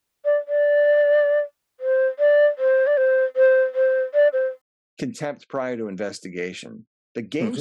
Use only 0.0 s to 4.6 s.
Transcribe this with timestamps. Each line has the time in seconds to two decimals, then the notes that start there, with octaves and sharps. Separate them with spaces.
0.25 D5
0.48 D5
1.80 C5
2.19 D5
2.58 C5
2.87 D5
2.97 C5
3.36 C5
3.75 C5
4.14 D5
4.33 C5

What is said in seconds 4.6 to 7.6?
contempt prior to investigation. The game mm-hmm.